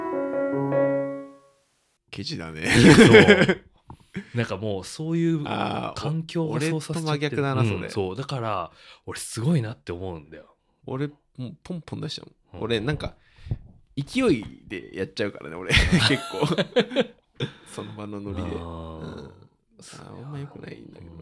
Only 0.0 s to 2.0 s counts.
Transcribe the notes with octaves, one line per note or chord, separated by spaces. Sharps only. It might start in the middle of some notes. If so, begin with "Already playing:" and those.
Already playing: E4 F#4
C#4
C#4
C#3
C#4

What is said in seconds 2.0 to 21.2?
ケチだね。なんかもうそういう環境がそうさせちゃってる。俺と真逆だなそれ。うんそう。だから俺すごいなって思うんだよ。俺もうポンポン出しちゃうもん。うん。俺なんか勢いでやっちゃうからね俺。結構。その場のノリで。あうん。ーああんま良くないんだけどね。